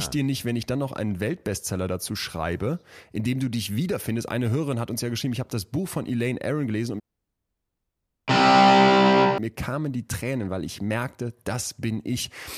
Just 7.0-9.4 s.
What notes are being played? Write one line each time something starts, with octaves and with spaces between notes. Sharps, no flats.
C3 G3